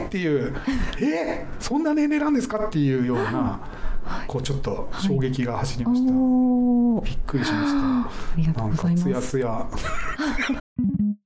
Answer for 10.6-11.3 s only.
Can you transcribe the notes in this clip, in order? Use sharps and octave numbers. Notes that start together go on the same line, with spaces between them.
B3
G3
C#4
F#3
G#3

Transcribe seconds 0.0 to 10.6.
ーっていう、え？ーそんな年齢なんですか？っていうような、こう、ちょっと衝撃が走りました。おーびっくりしました。なんかつやつや、